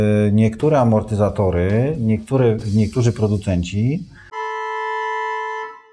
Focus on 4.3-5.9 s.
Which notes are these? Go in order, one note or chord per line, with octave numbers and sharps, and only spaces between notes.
A4 B5 C6